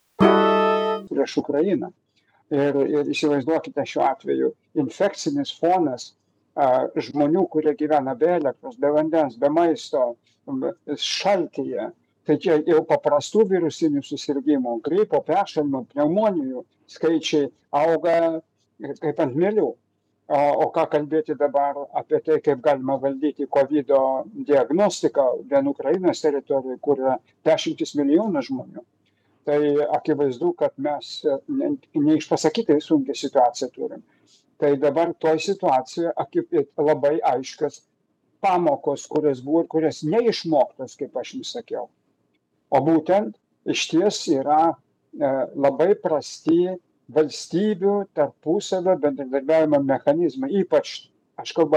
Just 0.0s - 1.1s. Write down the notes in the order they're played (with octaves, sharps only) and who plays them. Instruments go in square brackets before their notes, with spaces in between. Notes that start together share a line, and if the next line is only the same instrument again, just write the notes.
[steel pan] G3 E4 F#4 [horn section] A4 D#5 E5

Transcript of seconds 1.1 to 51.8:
prieš ukrainą. Ir ir įsivaizduokite šiuo atveju infekcinis fonas a žmonių kurie gyvena be elektros be vandens be maisto šaltyje. Tai čia jau paprastų virusinių susirgimų gripo peršalimo pneumonijų skaičiai auga kaip ant mielių o o ką kalbėti dabar apie tai kaip galima valdyti kovido diagnostiką vien ukrainos teritorijoj kur yra dešimtys milijonų žmonių? Tai akivaizdu kad mes ne neišpasakytai sunkią situaciją turim. Tai dabar toj situacijoj aki labai aiškios pamokos kurios buvo ir kurios neišmoktos kaip aš jums sakiau. O būtent išties yra e, labai prasti valstybių tarpusavio bendradarbiavimo mechanizmai ypač aš kalbu